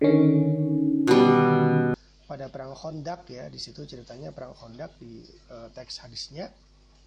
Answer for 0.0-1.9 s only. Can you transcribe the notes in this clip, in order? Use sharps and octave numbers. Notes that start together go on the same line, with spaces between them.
D3 D#3 C#4
B2 G3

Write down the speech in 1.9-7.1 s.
pada perang Hondak ya di situ ceritanya perang Hondak di uh, teks hadisnya